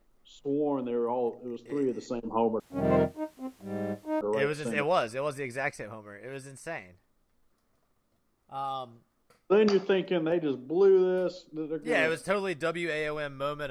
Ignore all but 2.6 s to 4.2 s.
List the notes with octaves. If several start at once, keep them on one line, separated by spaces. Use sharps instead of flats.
F2 C3 D#3 G3 C#4
C5
A#4
D#4
C4
G#2 G3
D#4